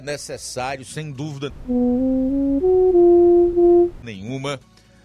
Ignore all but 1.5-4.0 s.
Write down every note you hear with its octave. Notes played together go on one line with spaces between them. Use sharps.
B3
C4
C#4
F#4
F4
F4